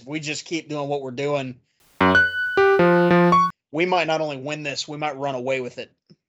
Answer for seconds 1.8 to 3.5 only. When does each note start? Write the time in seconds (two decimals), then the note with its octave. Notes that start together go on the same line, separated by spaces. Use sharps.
2.01 F#2
2.15 F#6
2.57 G4
2.79 F3
3.10 F3
3.32 C#6